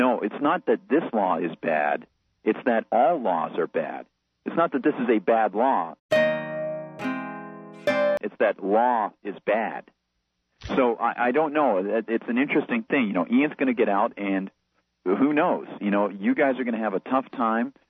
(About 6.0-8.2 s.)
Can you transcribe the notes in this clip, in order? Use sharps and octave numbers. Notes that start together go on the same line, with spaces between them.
D#3 F#3 A#3 D#5
E3 G#3 C4
E3 G#3 C4 C5 D5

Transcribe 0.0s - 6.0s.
no, it's not that this law is bad. It's that all laws are bad. It's not that this is a bad law.